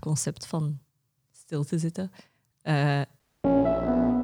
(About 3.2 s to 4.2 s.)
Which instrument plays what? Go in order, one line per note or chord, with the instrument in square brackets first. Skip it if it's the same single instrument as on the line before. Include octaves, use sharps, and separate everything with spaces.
[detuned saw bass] A#1 [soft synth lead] C#4
[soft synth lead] E5
B3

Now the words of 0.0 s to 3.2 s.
concept van stil te zitten. Uh,